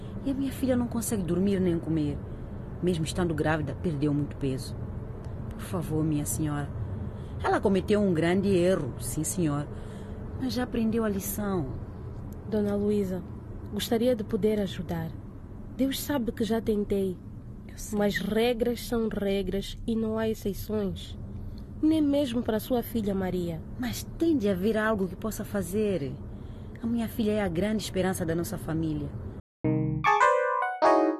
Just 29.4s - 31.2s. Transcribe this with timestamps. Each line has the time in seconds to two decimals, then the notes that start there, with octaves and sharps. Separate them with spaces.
29.64 C2 D#3
30.04 G#4 A5 C#6 D6
30.20 B4 C5 D5
30.62 F#5
30.82 D#4 E4 F#4 G#4 C#5 D#5